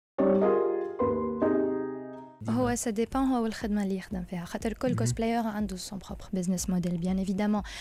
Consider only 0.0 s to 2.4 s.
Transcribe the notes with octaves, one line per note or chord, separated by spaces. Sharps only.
G3 C4 D#4 G4 C#5 D5
F4 G4 G#4 A#4 D#5
D#2 B4 C6
C3 D#4 G4 G#4